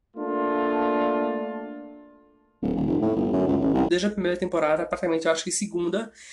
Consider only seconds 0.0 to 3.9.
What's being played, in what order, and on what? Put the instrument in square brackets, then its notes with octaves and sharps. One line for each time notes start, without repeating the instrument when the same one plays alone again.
[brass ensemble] A3 A#3 D4 F4
[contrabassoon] D1
D#1
F1
A2
G1
F#2
C#2
A1
C2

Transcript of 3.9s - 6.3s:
desde a primeira temporada, praticamente eu acho que segunda,